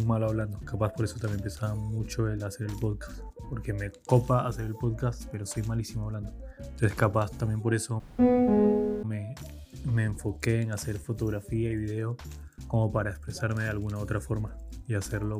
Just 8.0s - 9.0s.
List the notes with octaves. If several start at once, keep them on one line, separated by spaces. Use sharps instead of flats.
B3
G#3